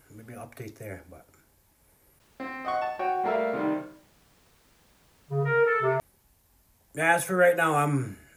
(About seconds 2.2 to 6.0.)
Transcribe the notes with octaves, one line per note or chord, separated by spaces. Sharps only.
C4
D#5 F#5 C#6
A5
F#4 C#5 G5
G3 A3 A#3 A#4 E5 F5
C3 D#3 G3
C#3
A#4
A4
C3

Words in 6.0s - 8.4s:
As for right now, I'm